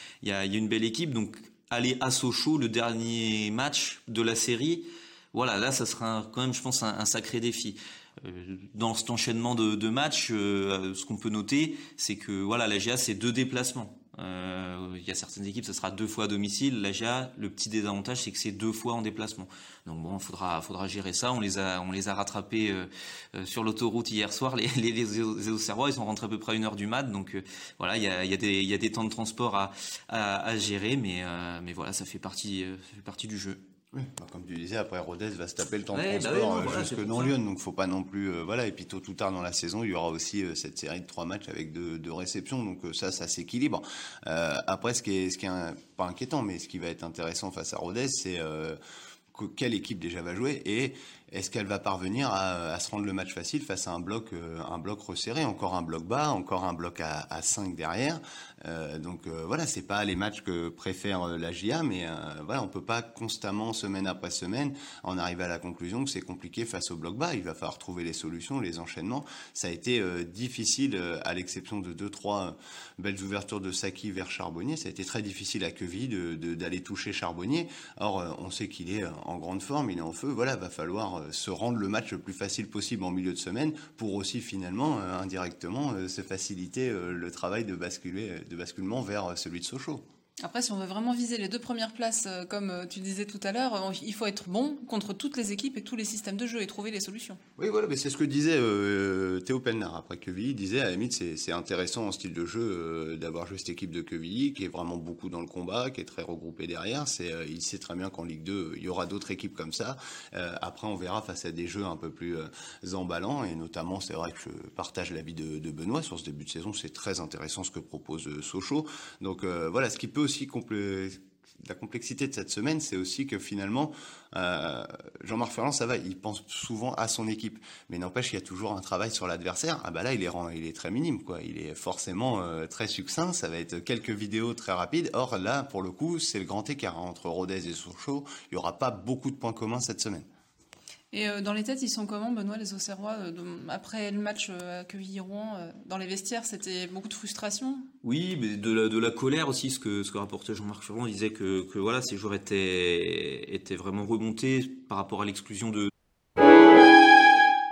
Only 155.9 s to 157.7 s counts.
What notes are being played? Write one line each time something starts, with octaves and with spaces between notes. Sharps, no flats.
D4 E4 G#4 A4 B4 C#5
G5 G#5 G#6